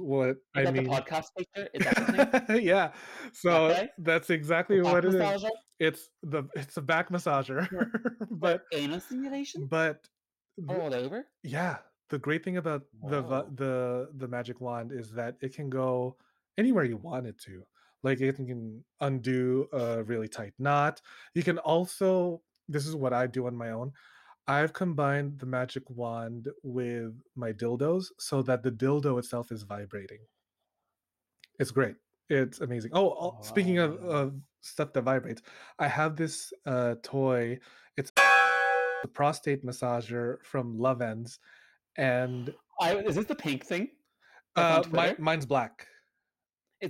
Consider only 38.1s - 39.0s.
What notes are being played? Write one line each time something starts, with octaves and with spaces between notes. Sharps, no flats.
B4 C#5 G5 E6